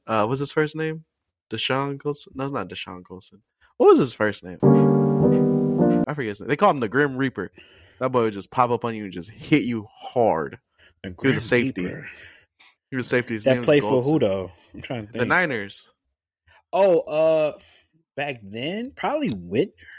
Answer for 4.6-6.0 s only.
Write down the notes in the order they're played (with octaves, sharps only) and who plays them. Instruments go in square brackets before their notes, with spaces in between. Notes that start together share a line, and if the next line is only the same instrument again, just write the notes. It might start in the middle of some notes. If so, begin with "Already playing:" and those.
[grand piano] D3 G3 A#3 C#4
D#3 G3 B3
F3 A#3 D4 F4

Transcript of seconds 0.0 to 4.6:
Uh what's his first name? Dashon Goldson? No, it's not Dashon Goldson. What was his first name?